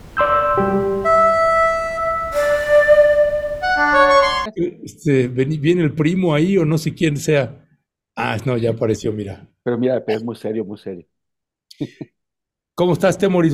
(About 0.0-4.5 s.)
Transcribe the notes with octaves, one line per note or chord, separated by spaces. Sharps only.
D5 C6 E6 G6
G3 G4
E5
D5
F#5
D4
C#5
C#6
C6